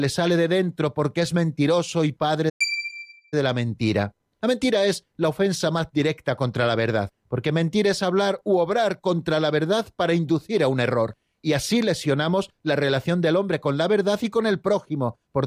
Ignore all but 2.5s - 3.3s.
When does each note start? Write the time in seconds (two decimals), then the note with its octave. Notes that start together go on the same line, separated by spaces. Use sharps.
2.61 D7